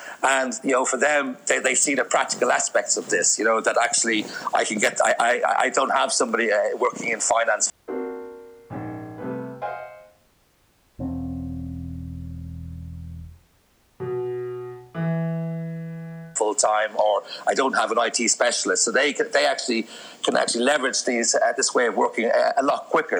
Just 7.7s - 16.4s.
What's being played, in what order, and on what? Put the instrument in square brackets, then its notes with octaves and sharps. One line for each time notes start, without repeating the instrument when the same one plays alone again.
[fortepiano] A#3 C4 D4 F#4
A#1 G#2 C#4
C3 G3 A3 B3 B4
C5 D#5 F5 F#5 G#5 C6
[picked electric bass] E1 C4 C#4
[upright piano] B2
E3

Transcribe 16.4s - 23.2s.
full time or I don't have an IT specialist. So they, they actually can actually leverage these, uh, this way of working a, uh, a, lot quicker.